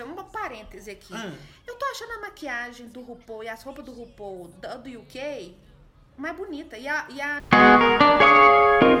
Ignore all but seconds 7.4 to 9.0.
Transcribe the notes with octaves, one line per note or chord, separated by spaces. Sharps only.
G#3 B3 F#4 G#4
A#4
D4
G#4 C#5 F5 C#6 D#6
C4 D#4 F4 A#4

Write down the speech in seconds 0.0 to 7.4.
uma parêntese aqui. Ah. Eu tô achando a maquiagem do RuPaul e as roupas do RuPaul do UK mais bonita. E a, e a